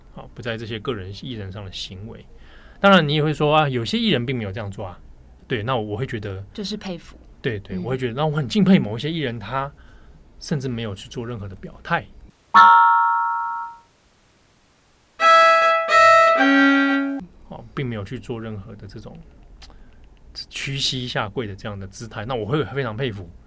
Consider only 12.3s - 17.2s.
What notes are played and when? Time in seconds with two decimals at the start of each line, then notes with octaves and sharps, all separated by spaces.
12.54 A#5 C#6 E6 F6 A6
15.19 E5 G#5
15.88 D#5 E5
16.37 C#4 G5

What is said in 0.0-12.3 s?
啊，不在这些个人艺人上的行为。当然，你也会说啊，有些艺人并没有这样做啊。对，那我会觉得就是佩服。对对，我会觉得，那我很敬佩某一些艺人，他甚至没有去做任何的表态，